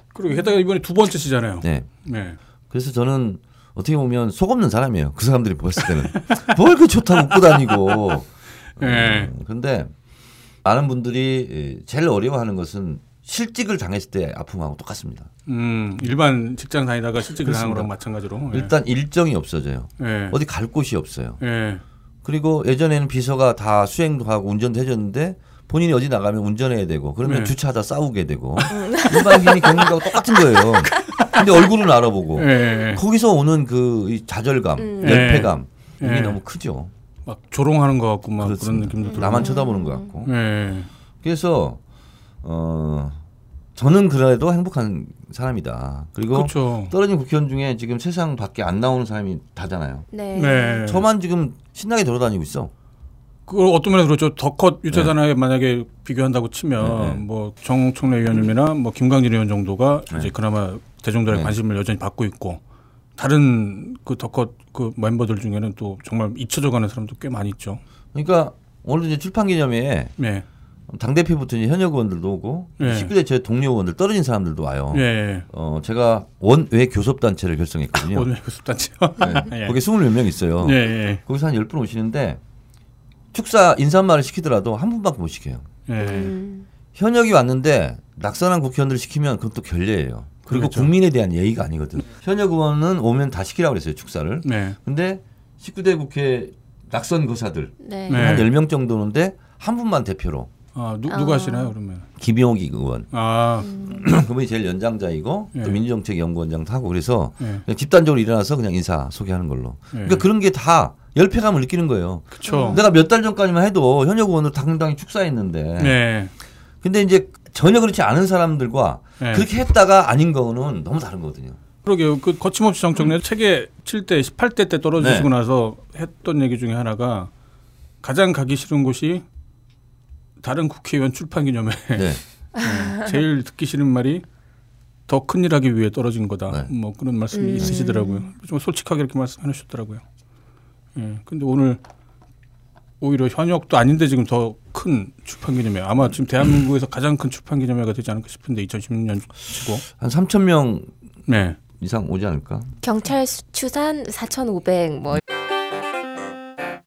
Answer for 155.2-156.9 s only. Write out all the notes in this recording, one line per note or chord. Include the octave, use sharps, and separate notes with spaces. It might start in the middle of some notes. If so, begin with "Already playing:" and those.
G2 D3 G3 G4 C5
D4 G4
G2 D3 G3 D4 G4
D4 G4
C4 F4
C4
G2 F3
D2 D3 F3 C4